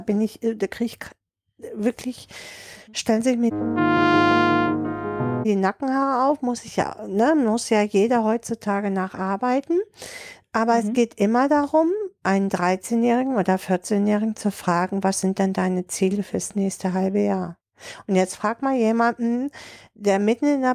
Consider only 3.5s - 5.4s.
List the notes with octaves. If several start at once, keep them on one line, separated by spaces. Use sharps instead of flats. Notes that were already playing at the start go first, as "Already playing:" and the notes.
Already playing: G#2
A#3
D#3 F4
G#2
G#2
A#3
D#3
G#2
D#4 F4
G#3
B2